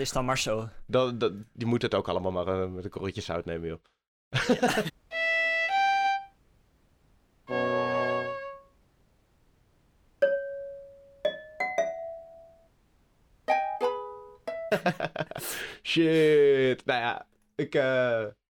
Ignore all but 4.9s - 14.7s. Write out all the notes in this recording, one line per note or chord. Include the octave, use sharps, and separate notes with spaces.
E5
G5
F#2 B2 C#5
C#5
D#5
F#5
E5
D#5 G5 G#5
G#4 B4 A5 B5
E5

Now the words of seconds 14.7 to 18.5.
Shit. Nou ja, ik... Uh,